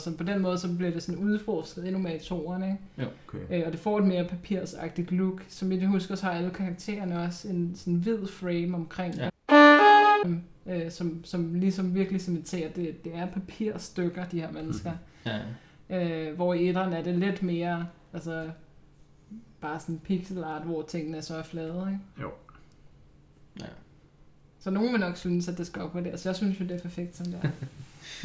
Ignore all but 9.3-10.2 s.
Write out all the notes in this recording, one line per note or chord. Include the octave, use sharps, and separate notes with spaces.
D4
G#4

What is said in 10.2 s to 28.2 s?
dem, øh, som, som ligesom virkelig cementerer, at det, det er papirstykker, de her mennesker. Ja. Øh, hvor i etteren er det lidt mere, altså bare sådan pixel art, hvor tingene er så flade, ikke? Jo. Ja. Så nogen vil nok synes, at det skal op på det. Så jeg synes jo, det er perfekt, som det er.